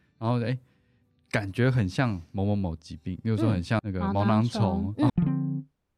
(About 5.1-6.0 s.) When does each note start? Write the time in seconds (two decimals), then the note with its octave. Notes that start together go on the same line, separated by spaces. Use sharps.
5.17 F3
5.22 D3
5.26 C4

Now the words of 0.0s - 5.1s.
然后哎、感觉很像某某某疾病，比如说很像那个毛毛囊囊虫，